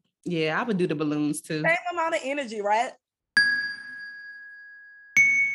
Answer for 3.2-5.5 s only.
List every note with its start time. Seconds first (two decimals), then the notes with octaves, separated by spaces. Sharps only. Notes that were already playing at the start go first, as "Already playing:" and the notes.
3.37 G#6
5.17 C#7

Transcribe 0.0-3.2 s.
Yeah, I would do the balloons too. Same amount of energy, right?